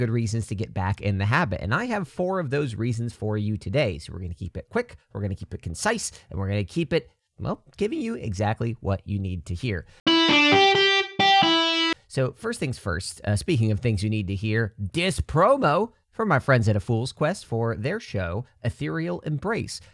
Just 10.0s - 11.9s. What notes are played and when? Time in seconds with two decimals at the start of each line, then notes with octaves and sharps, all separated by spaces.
10.08 E4
10.29 D4
10.52 G4
10.75 G4
11.20 G4
11.43 E4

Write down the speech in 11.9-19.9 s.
So, first things first, uh, speaking of things you need to hear, dis promo from my friends at A Fool's Quest for their show, Ethereal Embrace.